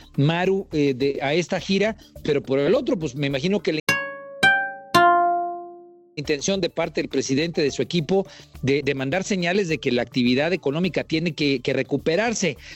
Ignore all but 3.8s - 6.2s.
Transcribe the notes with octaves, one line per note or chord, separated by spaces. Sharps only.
C#5
G5
F4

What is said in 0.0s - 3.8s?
Maru eh, de a esta gira, pero por el otro, pues me imagino que la